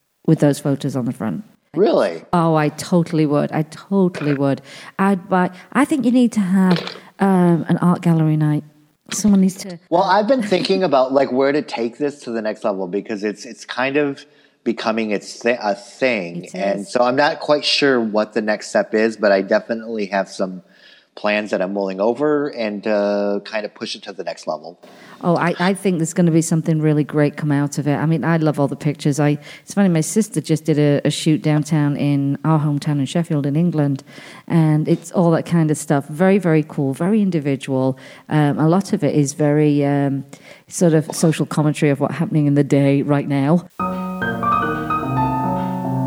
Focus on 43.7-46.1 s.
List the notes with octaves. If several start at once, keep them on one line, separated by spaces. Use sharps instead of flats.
F#3 D#6
A#2 G6
D6
D#6
D#3 F#6
D#6
C3
A5
F#3
C3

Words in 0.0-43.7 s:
with those photos on the front. Really? Oh, I totally would. I totally would. I'd buy. I think you need to have um, an art gallery night. Someone needs to. Well, I've been thinking about like where to take this to the next level because it's it's kind of becoming its th- a thing. And so I'm not quite sure what the next step is, but I definitely have some plans that I'm mulling over and uh, kind of push it to the next level. Oh, I, I think there's going to be something really great come out of it. I mean, I love all the pictures. I it's funny, my sister just did a, a shoot downtown in our hometown in Sheffield, in England, and it's all that kind of stuff. Very, very cool, very individual. Um, a lot of it is very um, sort of social commentary of what's happening in the day right now.